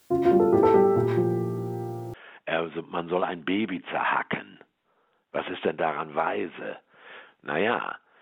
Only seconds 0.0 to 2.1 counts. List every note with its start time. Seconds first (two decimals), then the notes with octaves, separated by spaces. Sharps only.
0.10 C#3 F4
0.25 F4
0.31 G3
0.39 A4
0.52 A2 G4
0.63 A4
0.74 G3 G4
0.96 A#2
1.16 F3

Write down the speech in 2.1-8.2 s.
er, man soll ein Baby zerhacken. Was ist denn daran weise? Naja,